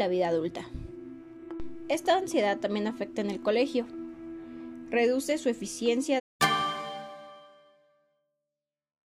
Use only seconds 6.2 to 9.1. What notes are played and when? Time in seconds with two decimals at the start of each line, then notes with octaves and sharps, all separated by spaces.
6.41 D5 G5 C6